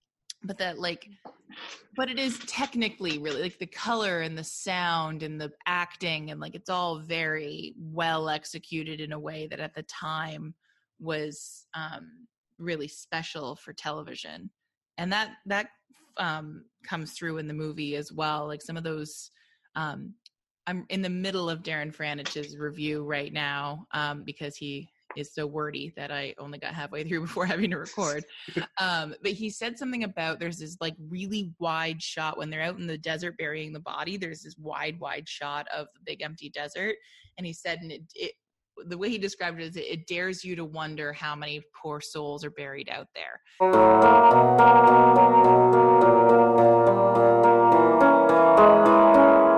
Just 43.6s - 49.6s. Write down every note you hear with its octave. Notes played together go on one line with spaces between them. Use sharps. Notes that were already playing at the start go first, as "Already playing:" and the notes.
Already playing: F#3
A2
A#3
B2
A#3
B2
F#3
B2
A#3
A#2
A#3
A#2
G3
A#2
A#3
E3
C#4
E3
G#3
E3
C#4